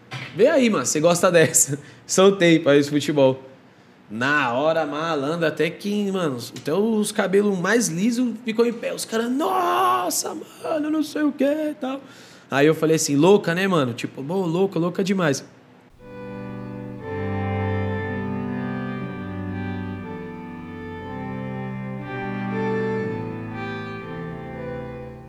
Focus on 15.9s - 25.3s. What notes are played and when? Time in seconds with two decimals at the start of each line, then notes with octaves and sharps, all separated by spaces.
16.01 B2 G3 D4 B4
17.01 G2 D3 G3 C4 A4
17.51 A4
18.01 C3 G3 B3
18.52 G4
19.02 G2 F#3 B3 D4
19.52 G4
20.02 F#2 E3 B3 D4 A4
20.53 A4
21.03 C3 G3 C4
22.03 B2 G3 D4 G4
22.52 A4
23.03 A2 E3 B3
23.53 G4
24.03 D2 C3 E3 A3 C4 A4
24.54 B4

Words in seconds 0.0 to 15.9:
vem aí, mano, você gosta dessa. Soltei para esse futebol. Na hora, malandro, até que, mano, até os cabelos mais lisos ficou em pé. Os caras, nossa, mano, não sei o que e tal. Aí eu falei assim, louca, né, mano? Tipo, bom, louca, louca demais.